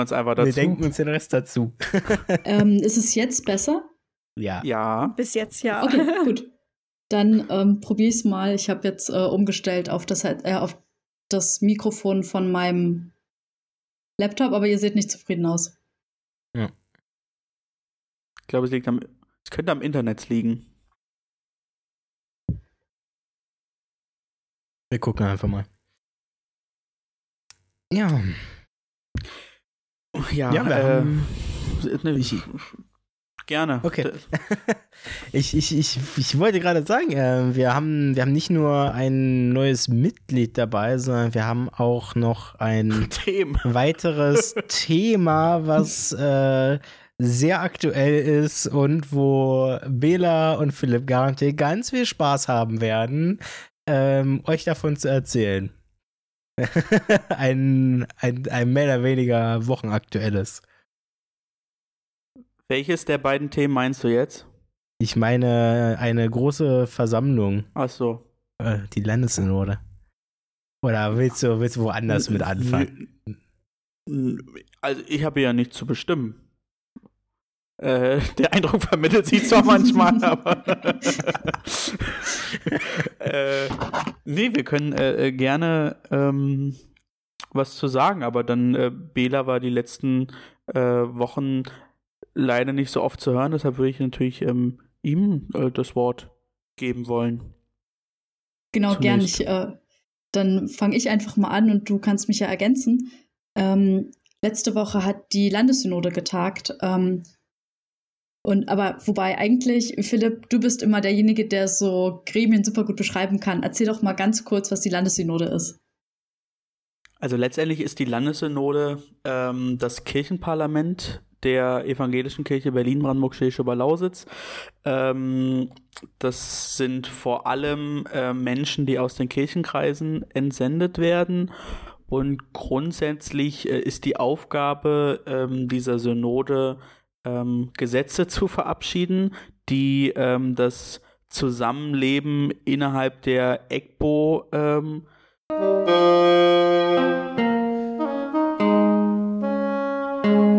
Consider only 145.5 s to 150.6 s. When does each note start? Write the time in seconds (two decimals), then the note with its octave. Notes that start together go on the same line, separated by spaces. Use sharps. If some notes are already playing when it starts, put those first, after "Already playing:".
Already playing: D#4
145.60 G3
145.87 F3
146.97 C4
147.38 A#3
147.99 D#4
148.06 C#4
148.34 D#4
148.60 G#3 D#4
149.43 C#4
150.24 G#3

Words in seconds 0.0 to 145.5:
uns einfach dazu. Wir denken uns den Rest dazu. ähm, ist es jetzt besser? Ja. ja. Bis jetzt ja. Okay, gut. Dann ähm, probiere ich es mal. Ich habe jetzt äh, umgestellt auf das, äh, auf das Mikrofon von meinem Laptop, aber ihr seht nicht zufrieden aus. Ja. Ich glaube, es liegt am, es könnte am Internet liegen. Wir gucken einfach mal. Ja. Ja, ja äh, ne, ich, gerne. Okay. ich, ich, ich, ich wollte gerade sagen, äh, wir, haben, wir haben nicht nur ein neues Mitglied dabei, sondern wir haben auch noch ein Thema. weiteres Thema, was äh, sehr aktuell ist und wo Bela und Philipp garantiert ganz viel Spaß haben werden, ähm, euch davon zu erzählen. Ein, ein, ein mehr oder weniger wochenaktuelles. Welches der beiden Themen meinst du jetzt? Ich meine eine große Versammlung. Ach so. Äh, die Landessynode. Oder willst du, willst du woanders mit anfangen? Also ich habe ja nichts zu bestimmen. Äh, der Eindruck vermittelt sich zwar manchmal, aber äh, nee, wir können äh, gerne ähm, was zu sagen, aber dann äh, Bela war die letzten äh, Wochen leider nicht so oft zu hören, deshalb würde ich natürlich ähm, ihm äh, das Wort geben wollen. Genau, gern. Ich, äh, dann fange ich einfach mal an und du kannst mich ja ergänzen. Ähm, letzte Woche hat die Landessynode getagt. Ähm, und aber wobei eigentlich, Philipp, du bist immer derjenige, der so Gremien super gut beschreiben kann. Erzähl doch mal ganz kurz, was die Landessynode ist. Also letztendlich ist die Landessynode ähm, das Kirchenparlament der Evangelischen Kirche Berlin-Brandenburg-Schleswig-Lausitz. Ähm, das sind vor allem äh, Menschen, die aus den Kirchenkreisen entsendet werden. Und grundsätzlich äh, ist die Aufgabe ähm, dieser Synode, ähm, Gesetze zu verabschieden, die ähm, das Zusammenleben innerhalb der EGBO ähm,